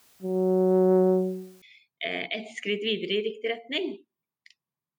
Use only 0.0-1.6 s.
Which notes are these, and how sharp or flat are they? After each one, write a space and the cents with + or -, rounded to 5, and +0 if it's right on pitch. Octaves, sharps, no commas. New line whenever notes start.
F#3 +5